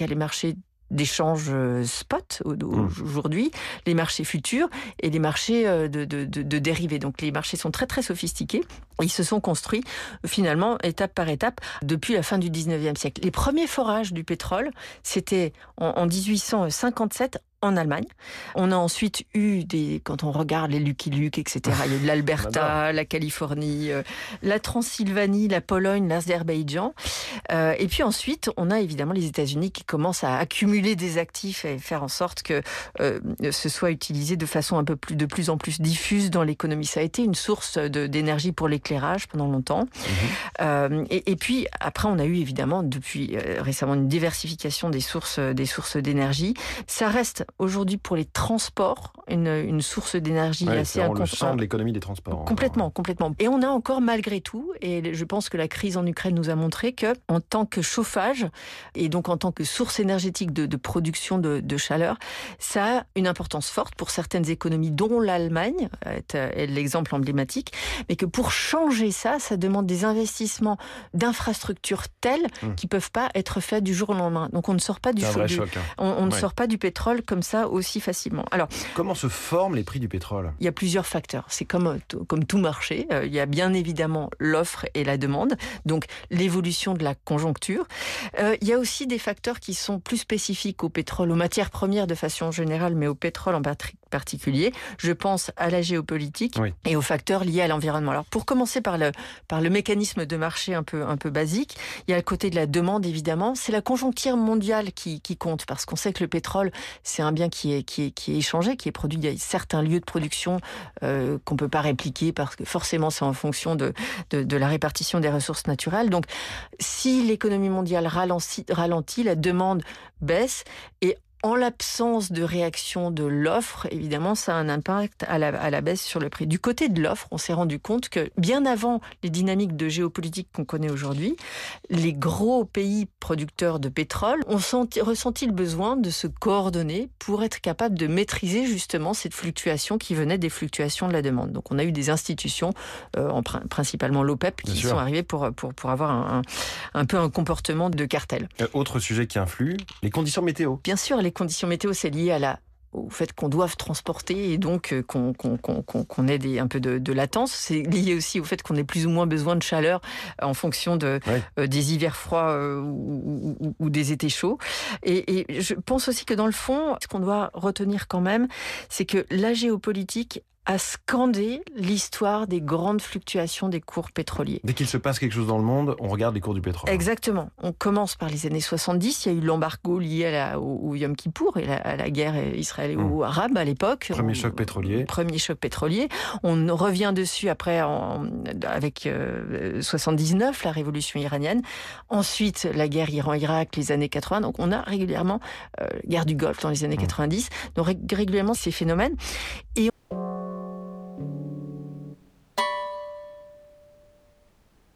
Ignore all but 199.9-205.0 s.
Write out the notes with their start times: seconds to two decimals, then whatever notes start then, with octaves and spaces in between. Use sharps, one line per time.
200.11 F#3 F#4 G#4 C5 D5 E5
201.18 D3 C#4
202.58 D5 B5 C#6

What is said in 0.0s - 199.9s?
y a les marchés d'échange euh, spot aujourd'hui, les marchés futurs et les marchés euh, de, de, de, de, dérivés. Donc les marchés sont très très sophistiqués. Ils se sont construits finalement étape par étape depuis la fin du 19e siècle. Les premiers forages du pétrole, c'était en, en 1857 en Allemagne. On a ensuite eu des, quand on regarde les Lucky Luke, etc. Il y a eu l'Alberta, la Californie, euh, la Transylvanie, la Pologne, l'Azerbaïdjan. Euh, et puis ensuite, on a évidemment les États-Unis qui commencent à accumuler des actifs et faire en sorte que euh, ce soit utilisé de façon un peu plus, de plus en plus diffuse dans l'économie. Ça a été une source d'énergie pour l'éclairage pendant longtemps. Mmh. Et, et, puis après, on a eu évidemment depuis récemment une diversification des sources, des sources d'énergie. Ça reste aujourd'hui pour les transports une, une source d'énergie ouais, assez incontournable. de l'économie des transports. Complètement, complètement. Et on a encore malgré tout, et je pense que la crise en Ukraine nous a montré que en tant que chauffage et donc en tant que source énergétique de, de production de, de, chaleur, ça a une importance forte pour certaines économies, dont l'Allemagne est, est l'exemple emblématique, mais que pour changer ça, ça demande des investissements d'infrastructures telles mmh. qui peuvent pas être faits du jour au lendemain. Donc on ne sort pas du, du choc, hein. on, on ouais. ne sort pas du pétrole comme ça aussi facilement. Alors comment se forment les prix du pétrole? Il y a plusieurs facteurs. C'est comme comme tout marché. Il y a bien évidemment l'offre et la demande, donc l'évolution de la conjoncture. Euh, il y a aussi des facteurs qui sont plus spécifiques au pétrole, aux matières premières de façon générale, mais au pétrole en particulier. Je pense à la géopolitique oui. et aux facteurs liés à l'environnement. Alors pour commencer par le par le mécanisme de marché un peu un peu basique, il y a le côté de la demande évidemment. C'est la conjoncture mondiale qui qui compte parce qu'on sait que le pétrole c'est un bien qui est qui est qui est échangé, qui est produit. Il y a certains lieux de production euh, qu'on peut pas répliquer parce que forcément c'est en fonction de, de de la répartition des ressources naturelles. Donc si l'économie mondiale ralentit, ralentit, la demande baisse et en l'absence de réaction de l'offre, évidemment, ça a un impact à la, baisse sur le prix. Du côté de l'offre, on s'est rendu compte que bien avant les dynamiques de géopolitique qu'on connaît aujourd'hui, les gros pays producteurs de pétrole ont senti, ressenti le besoin de se coordonner pour être capable de maîtriser justement cette fluctuation qui venait des fluctuations de la demande. Donc, on a eu des institutions, euh, en, principalement l'OPEP, qui sont arrivées pour, pour, pour avoir un, un, un, peu un comportement de cartel. Euh, autre sujet qui influe, les conditions météo. Bien sûr, les conditions météo, c'est lié à la au fait qu'on doive transporter et donc euh, qu'on qu qu qu ait des, un peu de, de latence. C'est lié aussi au fait qu'on ait plus ou moins besoin de chaleur en fonction de, euh, des hivers froids euh, ou, ou, ou, des étés chauds. Et, et, je pense aussi que dans le fond, ce qu'on doit retenir quand même, c'est que la géopolitique a scandé l'histoire des grandes fluctuations des cours pétroliers. Dès qu'il se passe quelque chose dans le monde, on regarde les cours du pétrole. Exactement. On commence par les années 70. Il y a eu l'embargo lié à la, au, au, Yom Kippour et la, à la guerre israélo-arabe mmh. à l'époque. Premier on, choc pétrolier. Premier choc pétrolier. On revient dessus après en, avec euh, 79, la révolution iranienne. Ensuite, la guerre Iran-Irak, les années 80. Donc, on a régulièrement euh, guerre du Golfe dans les années mmh. 90. Donc, régulièrement ces phénomènes. Et